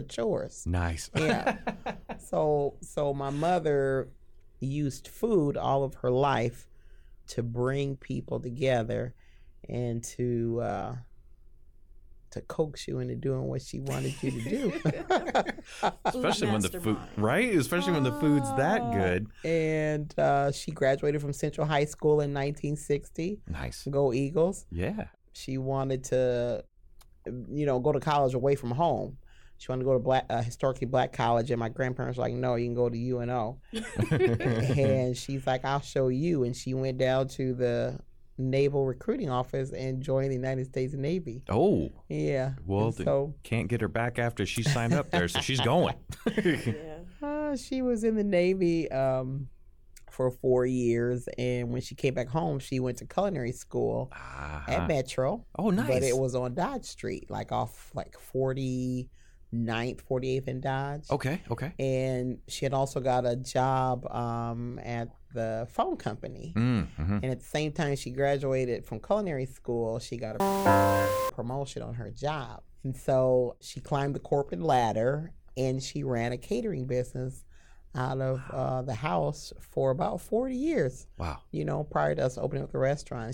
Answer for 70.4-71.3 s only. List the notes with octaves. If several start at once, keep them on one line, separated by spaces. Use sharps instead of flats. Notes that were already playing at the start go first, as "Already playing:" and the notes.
Already playing: G3
G2 C5